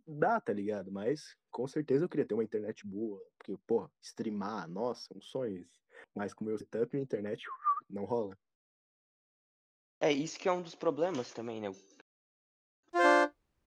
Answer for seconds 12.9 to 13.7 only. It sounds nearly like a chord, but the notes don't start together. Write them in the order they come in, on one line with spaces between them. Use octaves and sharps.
F4 C5 D4